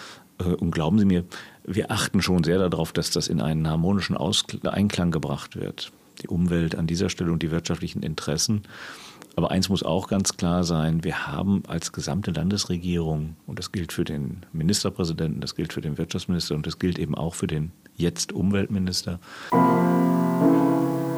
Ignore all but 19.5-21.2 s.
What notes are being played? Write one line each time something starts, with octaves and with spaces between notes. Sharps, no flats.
C3 F3 A#3 B5
C#3 E3 A3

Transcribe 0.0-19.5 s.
Äh, und glauben Sie mir, wir achten schon sehr darauf, dass das in einen harmonischen Auskl Einklang gebracht wird die Umwelt an dieser Stelle und die wirtschaftlichen Interessen. Aber eins muss auch ganz klar sein, wir haben als gesamte Landesregierung, und das gilt für den Ministerpräsidenten, das gilt für den Wirtschaftsminister und das gilt eben auch für den jetzt Umweltminister,